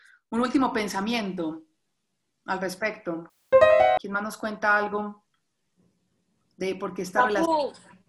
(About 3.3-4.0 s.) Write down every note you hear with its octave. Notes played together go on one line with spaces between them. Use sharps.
C5
D#5
E5
F#5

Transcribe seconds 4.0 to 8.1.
¿Quién más nos cuenta algo de por qué esta relación?